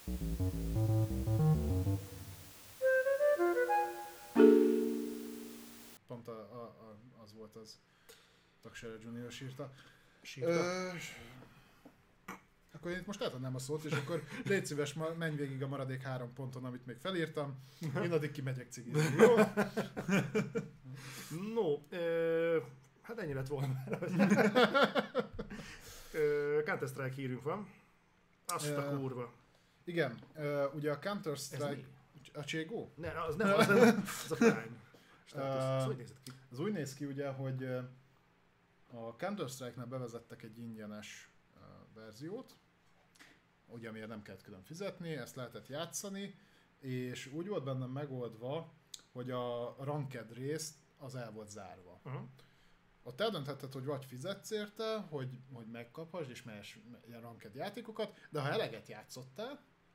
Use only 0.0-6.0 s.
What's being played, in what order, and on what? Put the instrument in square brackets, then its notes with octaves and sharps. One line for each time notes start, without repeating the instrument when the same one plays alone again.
[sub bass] B1
A1
F#2
A1
A2
A2
C2
A2
D#3
D2
F#2
G2
[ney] C5
C#5
D5
F4
B4
G#5
[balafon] A#3 D4 F#4 G#4 A4